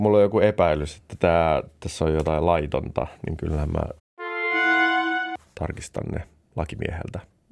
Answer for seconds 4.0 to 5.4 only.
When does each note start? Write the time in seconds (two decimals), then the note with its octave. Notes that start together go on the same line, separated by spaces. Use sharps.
4.20 F4 A4
4.53 E4 F#5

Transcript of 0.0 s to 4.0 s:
mulla on joku epäilys, että tää, tässä on jotain laitonta, niin kyllähän mä